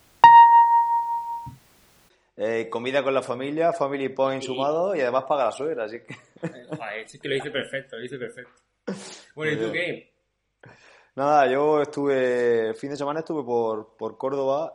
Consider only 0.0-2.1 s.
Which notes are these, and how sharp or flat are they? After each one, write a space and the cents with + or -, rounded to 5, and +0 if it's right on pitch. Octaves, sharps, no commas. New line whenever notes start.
A#5 +5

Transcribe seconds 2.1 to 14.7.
eh, comida con la familia, family point sumado y además paga la suegra, así que... Joder, es que lo hice perfecto, lo hice perfecto. Bueno, ¿y tú qué? Nada, yo estuve, el fin de semana estuve por, por Córdoba.